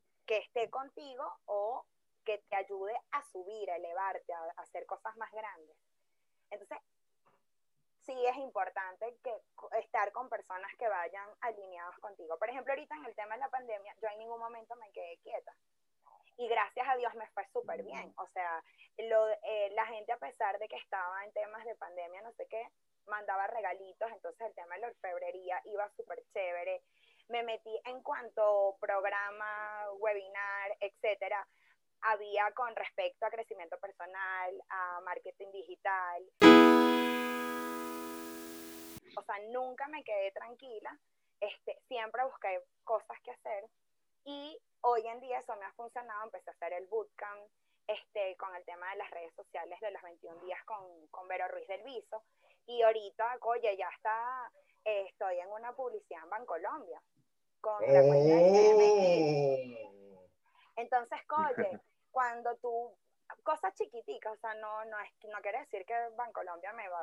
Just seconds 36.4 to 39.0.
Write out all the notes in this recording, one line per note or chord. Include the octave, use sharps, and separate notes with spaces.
B3 E4 G#4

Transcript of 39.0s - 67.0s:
O sea, nunca me quedé tranquila. Este, siempre busqué cosas que hacer y hoy en día eso me ha funcionado. Empecé a hacer el bootcamp este, con el tema de las redes sociales de los 21 días con, con Vero Ruiz del Viso. Y ahorita, oye, ya está, eh, estoy en una publicidad en Bancolombia con la cuenta de. Oh. Entonces, oye, cuando tú, cosas chiquiticas, o sea, no, no, es, no quiere decir que Bancolombia me va a